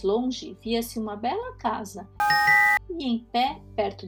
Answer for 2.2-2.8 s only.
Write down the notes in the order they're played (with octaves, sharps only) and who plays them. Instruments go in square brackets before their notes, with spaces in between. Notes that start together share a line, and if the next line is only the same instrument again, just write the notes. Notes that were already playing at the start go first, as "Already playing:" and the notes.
Already playing: [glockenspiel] G#5 D#6 G6
A#6
B6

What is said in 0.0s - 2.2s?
longe via-se uma bela casa